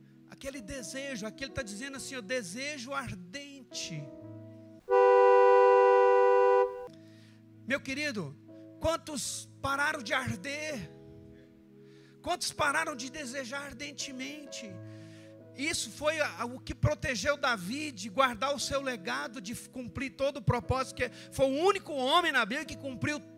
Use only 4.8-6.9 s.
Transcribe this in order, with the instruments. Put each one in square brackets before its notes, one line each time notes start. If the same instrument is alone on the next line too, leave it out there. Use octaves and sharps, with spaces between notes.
[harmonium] G4 B4